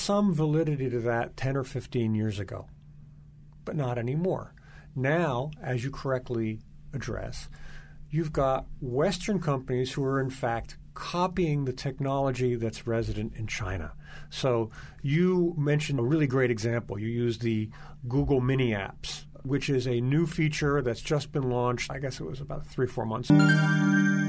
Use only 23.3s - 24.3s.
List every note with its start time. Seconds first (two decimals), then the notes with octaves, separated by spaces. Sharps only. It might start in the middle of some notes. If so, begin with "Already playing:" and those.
Already playing: D#3 G3 D4
23.39 F6
23.49 G6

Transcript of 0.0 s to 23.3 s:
some validity to that 10 or 15 years ago, but not anymore. Now, as you correctly address, you've got Western companies who are, in fact, copying the technology that's resident in China. So you mentioned a really great example. You used the Google Mini apps which is a new feature that's just been launched. I guess it was about three, four months